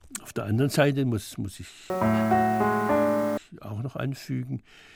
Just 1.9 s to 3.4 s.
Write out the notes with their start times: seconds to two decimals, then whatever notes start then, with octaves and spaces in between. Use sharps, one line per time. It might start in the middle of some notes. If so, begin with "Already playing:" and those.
Already playing: F#3
2.01 A2
2.31 F#4
2.60 G#3
2.89 D4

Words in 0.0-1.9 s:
auf der anderen Seite muss, muss ich